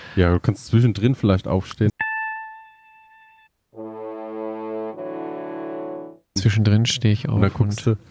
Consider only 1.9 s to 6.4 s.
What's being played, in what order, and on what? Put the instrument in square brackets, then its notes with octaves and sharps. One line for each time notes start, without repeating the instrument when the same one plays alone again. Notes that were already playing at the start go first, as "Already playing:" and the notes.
[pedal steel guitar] A5
[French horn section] A2
A2 D3 E3 F#3 C#5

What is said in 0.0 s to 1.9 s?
Ja, du kannst zwischendrin vielleicht aufstehen.